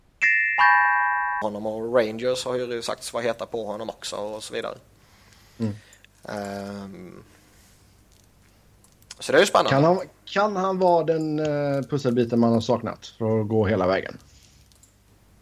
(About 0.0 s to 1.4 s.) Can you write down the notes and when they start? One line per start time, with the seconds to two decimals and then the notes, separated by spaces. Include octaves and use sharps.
0.22 A6 A#6 C7 D7 E7
0.58 G#5 B5 C#6 G6 A6 A#6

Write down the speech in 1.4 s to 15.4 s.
honom och Rangers har ju sagts vara heta på honom också och så vidare. Mm. Um, så det är ju spännande. Kan han, kan han vara den uh, pusselbiten man har saknat för att gå hela vägen?